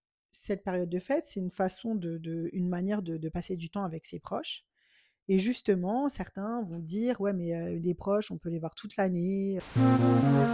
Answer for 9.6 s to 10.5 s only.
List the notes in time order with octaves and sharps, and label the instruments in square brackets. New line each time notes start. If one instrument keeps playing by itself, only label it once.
[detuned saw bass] A#2 [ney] C4
[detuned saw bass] A#2 [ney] C4
[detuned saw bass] C#3 [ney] A#3 C4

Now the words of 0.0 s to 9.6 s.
cette période de fête, c'est une façon de, une manière de, passer du temps avec ses proches. Et justement, certains vont dire, ouais, mais euh, des proches, on peut les voir toute l'année.